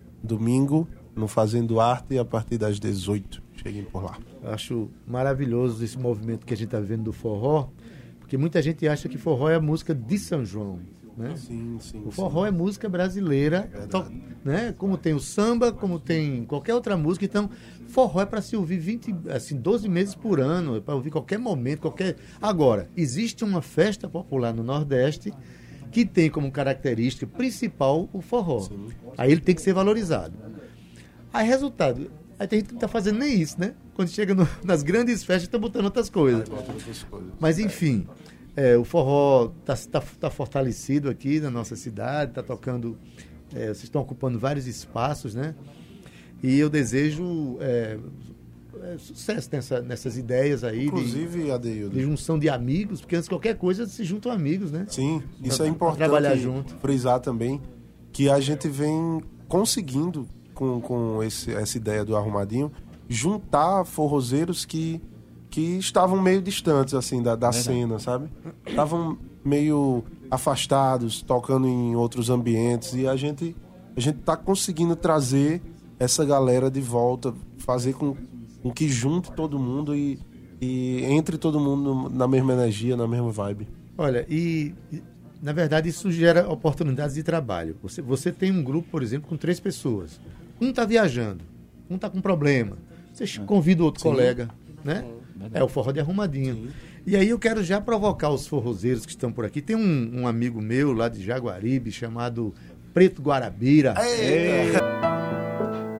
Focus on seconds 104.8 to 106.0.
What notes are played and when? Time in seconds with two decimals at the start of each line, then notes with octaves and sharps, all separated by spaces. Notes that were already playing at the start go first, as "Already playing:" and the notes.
Already playing: A2 B3 B4 D5
105.02 E3 E5
105.31 A2
105.60 A3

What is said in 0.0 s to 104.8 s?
Domingo, no Fazendo Arte, a partir das 18. Cheguem por lá. Acho maravilhoso esse movimento que a gente está vendo do forró, porque muita gente acha que forró é a música de São João. Né? Sim, sim. O forró é música brasileira, to- né? como tem o samba, como tem qualquer outra música. Então, forró é para se ouvir 20, assim, 12 meses por ano, é para ouvir qualquer momento, qualquer. Agora, existe uma festa popular no Nordeste que tem como característica principal o forró. Aí ele tem que ser valorizado. Aí, resultado, aí tem gente que não está fazendo nem isso, né? Quando chega no- nas grandes festas, está botando outras coisas. Mas enfim, é, o forró está fortalecido aqui na nossa cidade, está tocando. é, vocês estão ocupando vários espaços, né? E eu desejo é, é, sucesso nessa- nessas ideias aí de, Inclusive, Adeildo. de junção de amigos, porque antes de qualquer coisa se juntam amigos, né? Sim, isso Pra- é pra importante trabalhar junto. frisar também que a gente vem conseguindo com, com esse- essa ideia do arrumadinho juntar forrozeiros que, que estavam meio distantes assim da, da cena, sabe? Estavam meio afastados, tocando em outros ambientes e a gente a gente tá conseguindo trazer essa galera de volta, fazer com, com que junte todo mundo e, e entre todo mundo na mesma energia, na mesma vibe. Olha, e, e, na verdade isso gera oportunidades de trabalho. Você, você tem um grupo, por exemplo, com três pessoas. Um está viajando, um está com problema. Você convida o outro colega, né? É o forró de arrumadinho. E aí eu quero já provocar os forrozeiros que estão por aqui. Tem um, um amigo meu lá de Jaguaribe chamado Preto Guarabira.